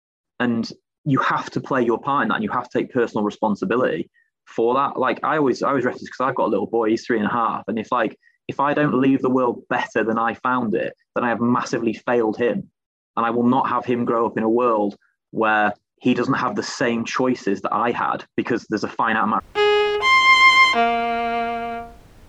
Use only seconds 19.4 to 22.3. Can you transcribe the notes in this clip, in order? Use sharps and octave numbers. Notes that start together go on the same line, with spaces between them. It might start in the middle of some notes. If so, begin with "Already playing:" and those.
G#4
C6
A#3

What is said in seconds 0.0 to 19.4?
And you have to play your part in that and you have to take personal responsibility for that. Like I always I always reference because I've got a little boy, he's three and a half. And if like if I don't leave the world better than I found it, then I have massively failed him. And I will not have him grow up in a world where he doesn't have the same choices that I had because there's a finite amount